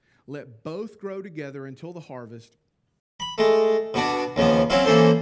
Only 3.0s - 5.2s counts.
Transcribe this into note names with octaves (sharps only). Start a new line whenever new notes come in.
B5
G#3 A3
B2 B3 D4 F#4
D#2 C#3 F3 B3
F#3 C4 C#4 E4 F5
E3 A#3 C#4 A4 C5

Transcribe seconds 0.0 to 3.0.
Let both grow together until the harvest.